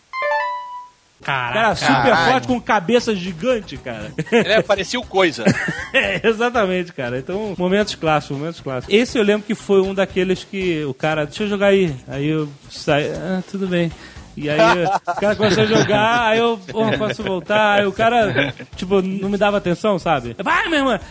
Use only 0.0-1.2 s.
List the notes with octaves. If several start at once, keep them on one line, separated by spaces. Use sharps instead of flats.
C6
D5
A5
B5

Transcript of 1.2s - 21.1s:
Caraca. Era super Caralho. forte, com cabeça gigante, cara. Ele é, parecia o Coisa. É, exatamente, cara. Então, momentos clássicos, momentos clássicos. Esse eu lembro que foi um daqueles que o cara, deixa eu jogar aí. Aí eu saí, ah, tudo bem. E aí o cara começou a jogar, aí eu, porra, posso voltar? Aí o cara, tipo, não me dava atenção, sabe? Vai, minha irmã!